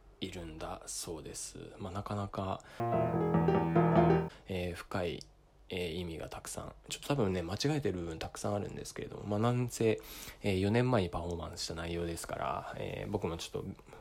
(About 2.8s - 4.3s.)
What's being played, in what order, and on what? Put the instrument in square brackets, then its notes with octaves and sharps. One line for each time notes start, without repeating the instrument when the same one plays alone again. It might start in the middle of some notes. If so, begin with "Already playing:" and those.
Already playing: [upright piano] A#2
E1 E5
E1
G#4
E2
G4
E2
E1 F4
E4
E2 F4
G4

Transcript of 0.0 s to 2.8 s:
いるんだそうです。まあ、なかなか、